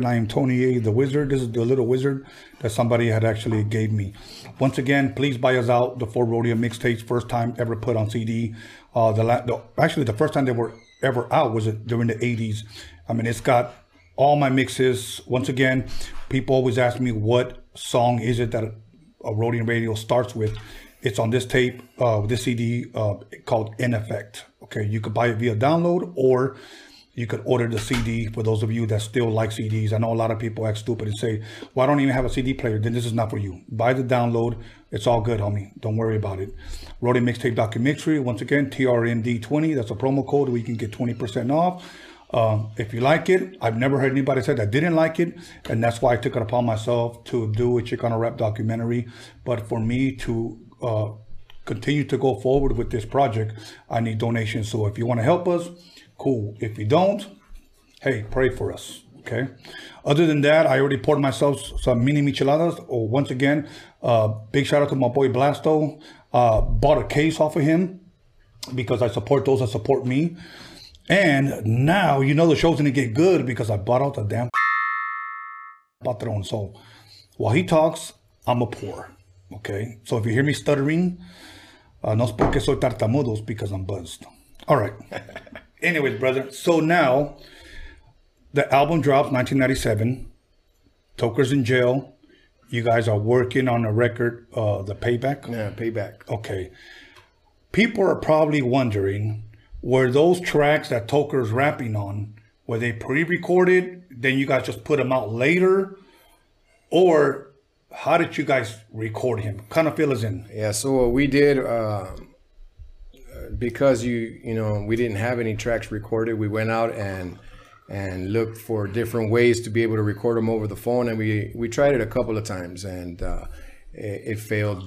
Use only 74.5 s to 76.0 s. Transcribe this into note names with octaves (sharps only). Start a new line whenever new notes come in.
C#6 D#6 E6 A6 A#6 C7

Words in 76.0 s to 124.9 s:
patron. So while he talks, I'm a pour. Okay. So if you hear me stuttering, uh, no es porque soy tartamudo, it's because I'm buzzed. All right. Anyways, brother. So now the album drops 1997. Toker's in jail. You guys are working on a record, uh, the payback. Yeah, payback. Okay. People are probably wondering were those tracks that Toker's rapping on, were they pre-recorded? Then you guys just put them out later? Or how did you guys record him? Kind of fill us in. Yeah, so what we did, uh, because you you know we didn't have any tracks recorded, we went out and and looked for different ways to be able to record them over the phone, and we we tried it a couple of times and uh, it, it, failed.